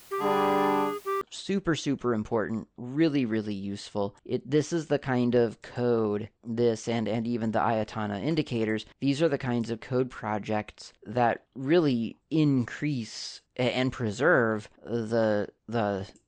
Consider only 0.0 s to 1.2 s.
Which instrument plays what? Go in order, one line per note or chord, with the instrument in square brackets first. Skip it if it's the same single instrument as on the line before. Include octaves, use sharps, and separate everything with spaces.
[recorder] G4
[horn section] D3 G3 D4 [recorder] G#4
[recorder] G4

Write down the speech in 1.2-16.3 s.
Super, super important. Really, really useful. It this is the kind of code. This and and even the Ayatana indicators. These are the kinds of code projects that really increase and preserve the the